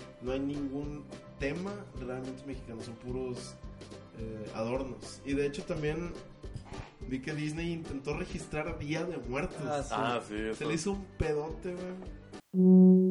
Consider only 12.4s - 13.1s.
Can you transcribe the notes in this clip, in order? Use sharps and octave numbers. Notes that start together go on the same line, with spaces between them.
F#3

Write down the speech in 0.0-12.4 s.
no hay ningún tema realmente mexicano, son puros eh, adornos. Y de hecho también vi que Disney intentó registrar Día de Muertos. Ah, sí. Ah, sí, Se le hizo un pedote, güey,